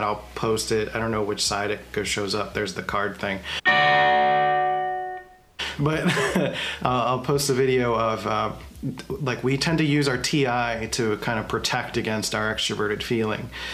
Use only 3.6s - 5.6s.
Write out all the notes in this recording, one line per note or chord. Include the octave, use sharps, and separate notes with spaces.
F#4 D5